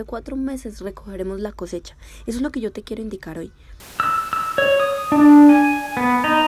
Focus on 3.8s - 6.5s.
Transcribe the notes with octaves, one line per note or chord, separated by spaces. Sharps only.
E6
E6
C#5
D#6
D4
G#5
B3
D#4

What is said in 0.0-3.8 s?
de cuatro meses recogeremos la cosecha. Eso es lo que yo te quiero indicar hoy.